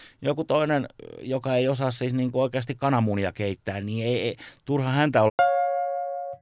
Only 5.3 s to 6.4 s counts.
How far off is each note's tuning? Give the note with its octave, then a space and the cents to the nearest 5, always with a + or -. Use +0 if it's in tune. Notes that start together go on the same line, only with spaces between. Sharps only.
C#5 +0 F5 +25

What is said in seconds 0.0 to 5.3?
joku toinen, joka ei osaa siis niin kuin oikeasti kananmunia keittää, niin ei, ei, turha häntä on